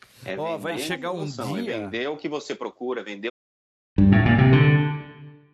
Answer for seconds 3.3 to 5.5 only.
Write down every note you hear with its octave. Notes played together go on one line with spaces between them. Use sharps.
G2
A2
A#2
C3
D3